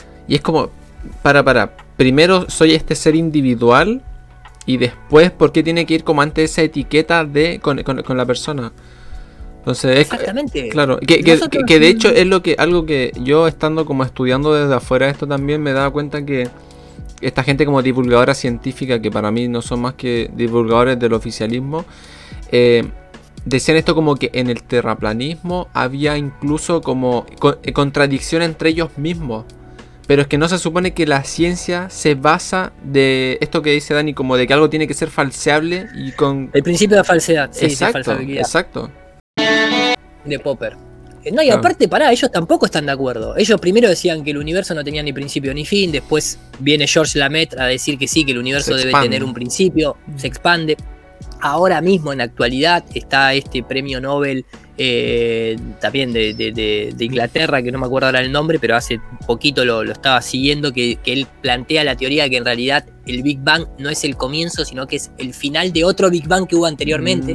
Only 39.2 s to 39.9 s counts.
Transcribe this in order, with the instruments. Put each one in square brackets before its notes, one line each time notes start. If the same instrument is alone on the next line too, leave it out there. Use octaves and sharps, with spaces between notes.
[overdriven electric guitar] A3 [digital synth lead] D4
[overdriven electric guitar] B3